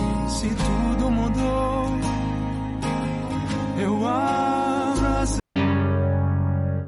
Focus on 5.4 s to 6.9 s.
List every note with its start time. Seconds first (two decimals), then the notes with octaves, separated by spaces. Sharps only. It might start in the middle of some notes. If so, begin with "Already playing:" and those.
5.56 F#2 C#3 G3 C#4